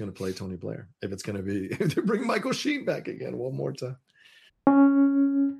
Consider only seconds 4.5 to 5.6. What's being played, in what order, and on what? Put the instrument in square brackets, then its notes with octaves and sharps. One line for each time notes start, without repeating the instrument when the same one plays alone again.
[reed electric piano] C#4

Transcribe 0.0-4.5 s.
going to play Tony Blair? If it's going to be if they bring Michael Sheen back again one more time.